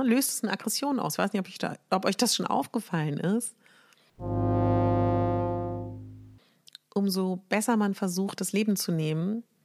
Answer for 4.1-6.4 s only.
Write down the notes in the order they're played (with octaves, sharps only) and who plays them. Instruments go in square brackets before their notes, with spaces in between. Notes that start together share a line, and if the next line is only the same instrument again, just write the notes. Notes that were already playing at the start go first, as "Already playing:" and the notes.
[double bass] G#1 [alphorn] F3